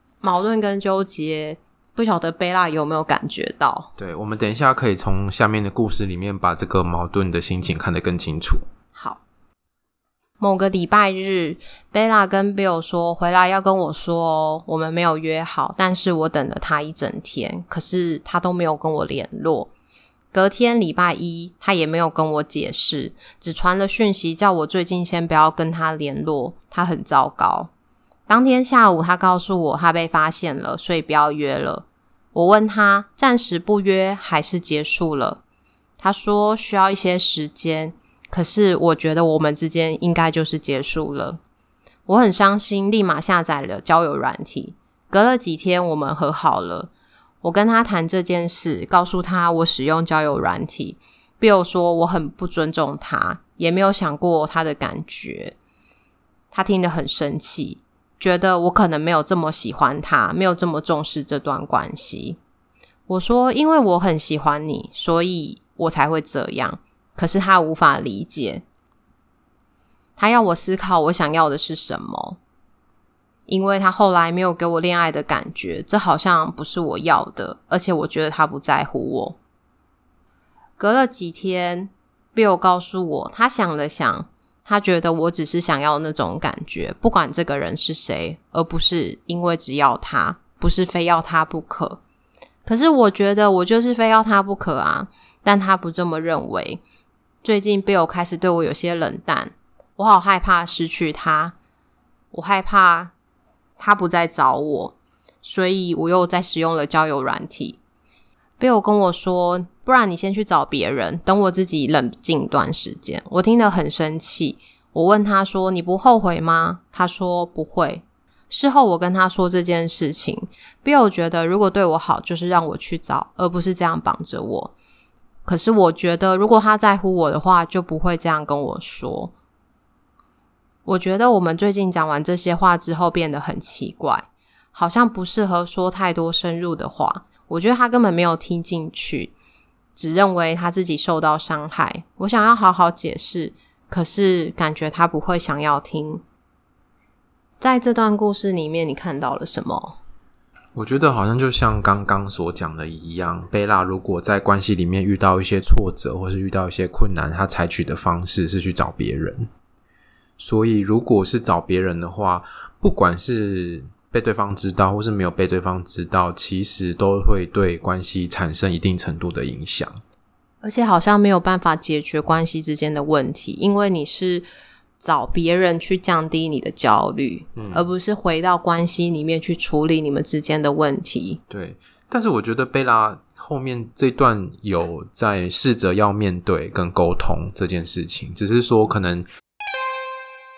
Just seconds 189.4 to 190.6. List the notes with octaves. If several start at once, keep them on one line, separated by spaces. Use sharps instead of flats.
G#5
G5
C5